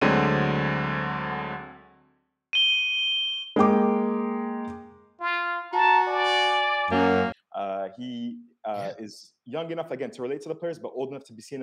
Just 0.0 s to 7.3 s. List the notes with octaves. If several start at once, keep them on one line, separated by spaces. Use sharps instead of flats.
D2 D3 F#3 G#3 C4 D#7
D#7 G7
G#3 A#3 G5 D6
F4
F#4 A5 A#5
D5 G#5
F#2 A#3